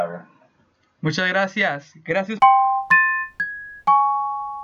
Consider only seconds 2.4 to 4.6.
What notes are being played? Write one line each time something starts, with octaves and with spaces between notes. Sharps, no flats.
G5 C6
C6 A6 D#7
G#6
G#5 C#6